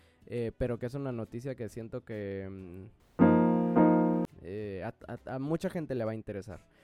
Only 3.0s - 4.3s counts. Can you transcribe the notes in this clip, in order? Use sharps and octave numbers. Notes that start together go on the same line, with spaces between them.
F3 A#3 D#4
F3 A#3 D#4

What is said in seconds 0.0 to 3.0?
eh, pero que es una noticia que siento que mm,